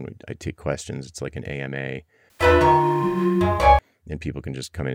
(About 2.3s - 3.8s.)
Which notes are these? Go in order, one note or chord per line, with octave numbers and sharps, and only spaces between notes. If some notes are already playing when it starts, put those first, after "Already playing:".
E2 D4 F4 B4 E5
D3 D#3 C#6
F#3
F#2 G#3
C#2 C#5 D5 G#5